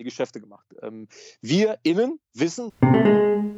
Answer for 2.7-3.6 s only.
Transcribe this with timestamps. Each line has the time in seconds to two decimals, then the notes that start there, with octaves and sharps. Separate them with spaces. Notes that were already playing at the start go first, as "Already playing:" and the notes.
2.83 C3
2.94 A3
3.05 G#3